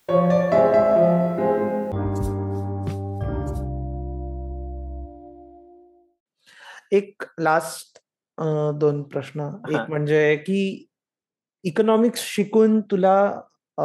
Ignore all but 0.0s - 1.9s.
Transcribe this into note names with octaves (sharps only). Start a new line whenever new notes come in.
F3 C#5
D5
G#3 C4 E5
E5
F3
G#3 C4